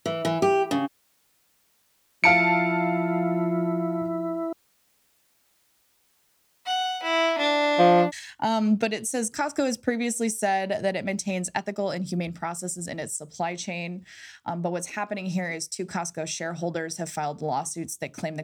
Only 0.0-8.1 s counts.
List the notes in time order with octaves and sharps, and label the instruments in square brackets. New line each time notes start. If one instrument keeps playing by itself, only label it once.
[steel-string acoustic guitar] E3
E3
G4
C#3
[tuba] F3 [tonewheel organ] E4 [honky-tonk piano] F5 A5 D7 [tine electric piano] C#7
[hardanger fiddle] F#5
E4
D4
[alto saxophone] F3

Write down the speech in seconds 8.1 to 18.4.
Um, but it says Costco has previously said that it maintains ethical and humane processes in its supply chain. Um, but what's happening here is two Costco shareholders have filed lawsuits that claim the